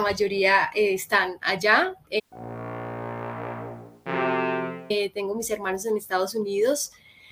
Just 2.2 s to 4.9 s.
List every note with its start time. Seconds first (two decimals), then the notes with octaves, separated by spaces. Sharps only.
2.32 A#1 F#5
4.06 C3 F3 F#4 A4